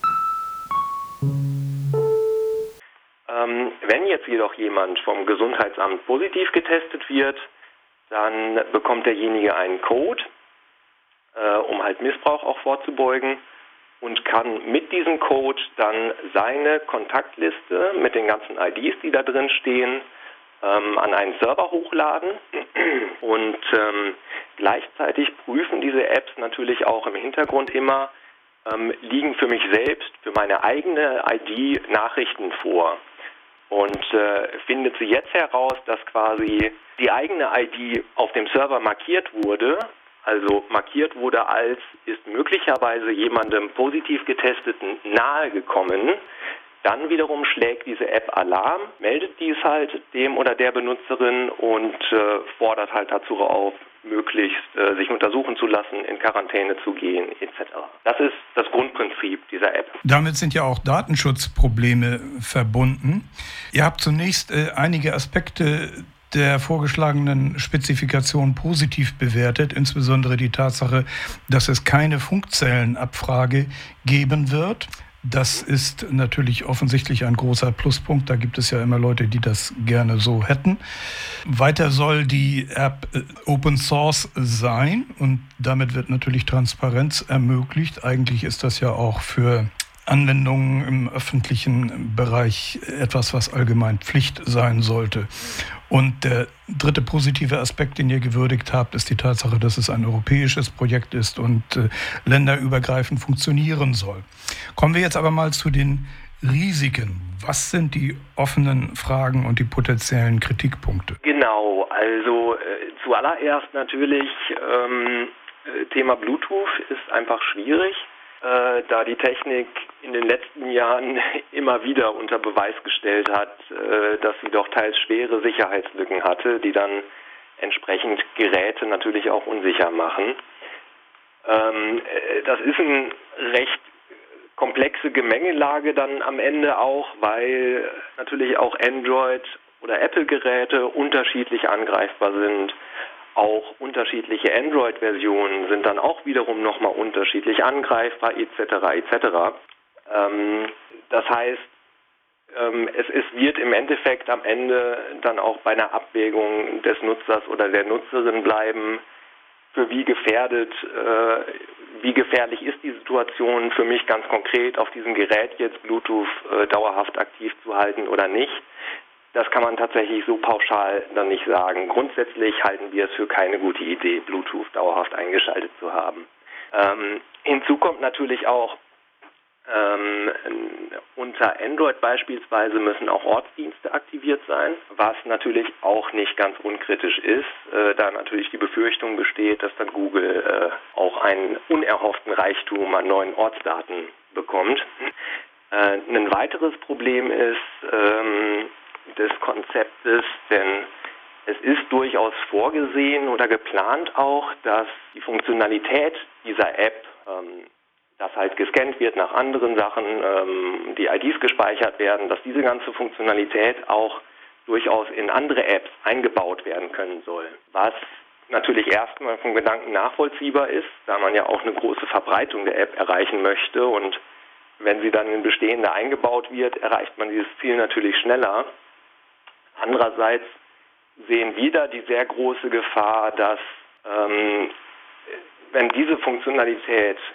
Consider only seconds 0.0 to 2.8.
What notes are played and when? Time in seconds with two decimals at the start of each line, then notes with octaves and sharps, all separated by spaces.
0.04 E6
0.71 C#6
1.22 C#3
1.94 A4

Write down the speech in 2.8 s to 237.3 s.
Ähm, wenn jetzt jedoch jemand vom Gesundheitsamt positiv getestet wird, dann bekommt derjenige einen Code, äh, um halt Missbrauch auch vorzubeugen und kann mit diesem Code dann seine Kontaktliste mit den ganzen IDs, die da drin stehen, ähm, an einen Server hochladen und ähm, gleichzeitig prüfen diese Apps natürlich auch im Hintergrund immer, ähm, liegen für mich selbst, für meine eigene ID Nachrichten vor. Und äh, findet sie jetzt heraus, dass quasi die eigene ID auf dem Server markiert wurde, also markiert wurde als ist möglicherweise jemandem positiv getesteten nahegekommen, Dann wiederum schlägt diese App Alarm, meldet dies halt dem oder der Benutzerin und äh, fordert halt dazu auf, möglichst äh, sich untersuchen zu lassen, in Quarantäne zu gehen etc. Das ist das Grundprinzip dieser App. Damit sind ja auch Datenschutzprobleme verbunden. Ihr habt zunächst äh, einige Aspekte der vorgeschlagenen Spezifikation positiv bewertet, insbesondere die Tatsache, dass es keine Funkzellenabfrage geben wird. Das ist natürlich offensichtlich ein großer Pluspunkt. Da gibt es ja immer Leute, die das gerne so hätten. Weiter soll die App äh, Open Source sein und damit wird natürlich Transparenz ermöglicht. Eigentlich ist das ja auch für Anwendungen im öffentlichen Bereich etwas, was allgemein Pflicht sein sollte. Und der dritte positive Aspekt, den ihr gewürdigt habt, ist die Tatsache, dass es ein europäisches Projekt ist und äh, länderübergreifend funktionieren soll. Kommen wir jetzt aber mal zu den Risiken. Was sind die offenen Fragen und die potenziellen Kritikpunkte? Genau, also äh, zuallererst natürlich ähm, äh, Thema Bluetooth ist einfach schwierig äh, da die Technik in den letzten Jahren immer wieder unter Beweis gestellt hat, äh, dass sie doch teils schwere Sicherheitslücken hatte, die dann entsprechend Geräte natürlich auch unsicher machen. Ähm, äh, das ist eine recht komplexe Gemengelage dann am Ende auch, weil natürlich auch Android oder Apple-Geräte unterschiedlich angreifbar sind. Auch unterschiedliche Android-Versionen sind dann auch wiederum nochmal unterschiedlich angreifbar etc. etc. Ähm, das heißt, ähm, es, es wird im Endeffekt am Ende dann auch bei einer Abwägung des Nutzers oder der Nutzerin bleiben, für wie gefährdet, äh, wie gefährlich ist die Situation für mich ganz konkret auf diesem Gerät jetzt Bluetooth äh, dauerhaft aktiv zu halten oder nicht. Das kann man tatsächlich so pauschal dann nicht sagen. Grundsätzlich halten wir es für keine gute Idee, Bluetooth dauerhaft eingeschaltet zu haben. Ähm, hinzu kommt natürlich auch, ähm, unter Android beispielsweise müssen auch Ortsdienste aktiviert sein, was natürlich auch nicht ganz unkritisch ist, äh, da natürlich die Befürchtung besteht, dass dann Google äh, auch einen unerhofften Reichtum an neuen Ortsdaten bekommt. Äh, ein weiteres Problem ist, ähm, des Konzeptes, denn es ist durchaus vorgesehen oder geplant auch, dass die Funktionalität dieser App, ähm, dass halt gescannt wird nach anderen Sachen, ähm, die IDs gespeichert werden, dass diese ganze Funktionalität auch durchaus in andere Apps eingebaut werden können soll. Was natürlich erstmal vom Gedanken nachvollziehbar ist, da man ja auch eine große Verbreitung der App erreichen möchte und wenn sie dann in bestehende eingebaut wird, erreicht man dieses Ziel natürlich schneller. Andererseits sehen wir da die sehr große Gefahr, dass ähm, wenn diese Funktionalität